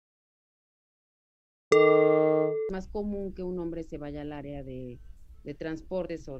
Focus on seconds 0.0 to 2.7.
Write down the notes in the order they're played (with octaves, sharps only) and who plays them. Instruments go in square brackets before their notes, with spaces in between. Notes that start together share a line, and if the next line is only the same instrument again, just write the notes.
[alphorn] D#3 [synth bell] A4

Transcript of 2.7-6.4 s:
más común que un hombre se vaya al área de, de transportes o